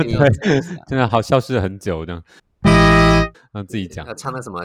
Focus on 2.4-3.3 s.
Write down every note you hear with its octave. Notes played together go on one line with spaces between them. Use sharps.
A1 E3 G#3 E4 G4 D#5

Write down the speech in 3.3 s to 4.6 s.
让自己讲。唱的什么？